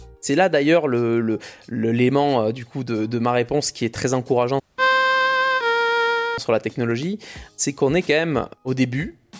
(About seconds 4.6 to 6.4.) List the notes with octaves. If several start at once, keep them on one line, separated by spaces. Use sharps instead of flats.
C5
A#4